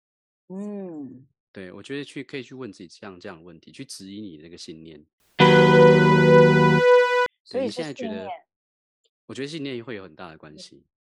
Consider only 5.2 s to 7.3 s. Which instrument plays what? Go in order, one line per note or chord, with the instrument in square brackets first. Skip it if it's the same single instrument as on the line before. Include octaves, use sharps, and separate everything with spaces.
[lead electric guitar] D#2 F#3 [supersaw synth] B4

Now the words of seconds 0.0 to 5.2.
嗯，对，我觉得去可以去问自己这样这样的问题，去质疑你那个信念。